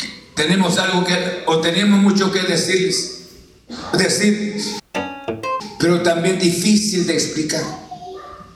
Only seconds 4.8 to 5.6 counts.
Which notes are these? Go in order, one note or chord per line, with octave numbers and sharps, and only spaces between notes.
B3 C#4 D4 A5
A2
C5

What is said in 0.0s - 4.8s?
tenemos algo que, o tenemos mucho que decirles, decir,